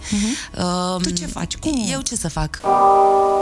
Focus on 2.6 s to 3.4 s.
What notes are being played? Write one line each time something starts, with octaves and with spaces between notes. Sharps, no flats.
D#3 G3 B3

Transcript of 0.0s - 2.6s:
Uh-huh. Tu ce faci? Cum? Eu ce să fac?